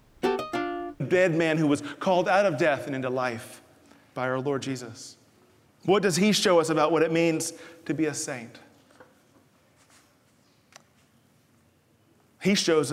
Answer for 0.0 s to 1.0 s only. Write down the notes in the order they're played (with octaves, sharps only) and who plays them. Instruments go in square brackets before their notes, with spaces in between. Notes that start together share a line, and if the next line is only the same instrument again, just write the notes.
[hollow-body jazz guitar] B3 F#4 G4 A4
D#5
D4 F4